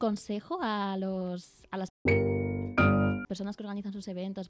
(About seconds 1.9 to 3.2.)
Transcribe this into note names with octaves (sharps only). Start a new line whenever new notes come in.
G1 G4 A#4 C#7
G1 G3 D#6 F6 D7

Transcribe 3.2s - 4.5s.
personas que organizan sus eventos